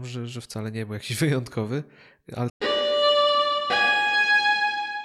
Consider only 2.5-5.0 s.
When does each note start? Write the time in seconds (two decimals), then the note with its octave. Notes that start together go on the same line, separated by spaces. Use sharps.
2.61 D5
3.70 G#5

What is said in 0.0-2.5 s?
że, że wcale nie był jakiś wyjątkowy, ale